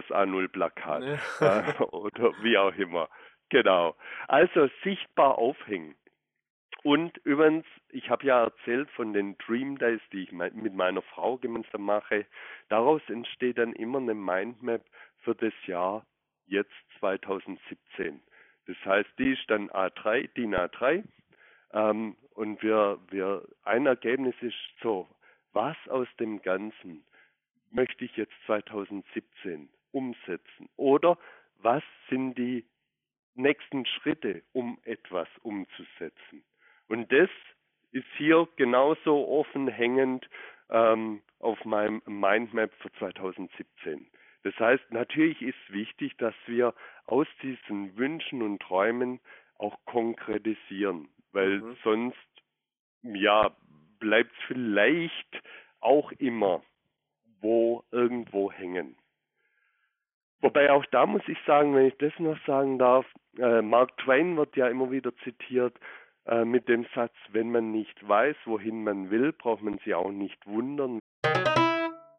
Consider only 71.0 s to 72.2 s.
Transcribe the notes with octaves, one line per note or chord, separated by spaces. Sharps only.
D#3
F#3
D#4
E4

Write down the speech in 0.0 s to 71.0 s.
A0-Plakat ja. äh, oder wie auch immer. Genau. Also sichtbar aufhängen. Und übrigens, ich habe ja erzählt von den Dream Days, die ich mit meiner Frau gemeinsam mache. Daraus entsteht dann immer eine Mindmap für das Jahr jetzt 2017. Das heißt, die ist dann A3, DIN A3. Ähm, und wir, wir, ein Ergebnis ist so, was aus dem Ganzen möchte ich jetzt 2017 umsetzen? Oder was sind die nächsten Schritte, um etwas umzusetzen? Und das ist hier genauso offen hängend ähm, auf meinem Mindmap für 2017. Das heißt, natürlich ist wichtig, dass wir aus diesen Wünschen und Träumen auch konkretisieren, weil mhm. sonst, ja, bleibt es vielleicht auch immer wo irgendwo hängen. Wobei auch da muss ich sagen, wenn ich das noch sagen darf, äh, Mark Twain wird ja immer wieder zitiert, äh, mit dem Satz, wenn man nicht weiß, wohin man will, braucht man sich auch nicht wundern,